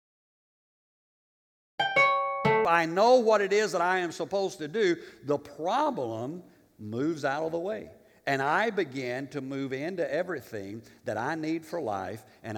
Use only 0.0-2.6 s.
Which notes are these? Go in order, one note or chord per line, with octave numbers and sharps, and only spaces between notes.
G5
C#5
A3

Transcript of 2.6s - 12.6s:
I know what it is that I am supposed to do, the problem moves out of the way. And I begin to move into everything that I need for life and